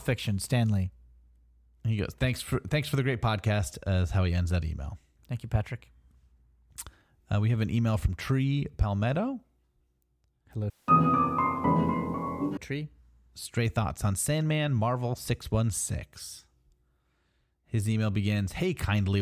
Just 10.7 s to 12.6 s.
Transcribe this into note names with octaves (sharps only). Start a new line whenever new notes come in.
F#1 E2 C3 E3 D#6
D6
C6
F1 E2 C3 E3 G#3 B5
C6
C#6
D3 G3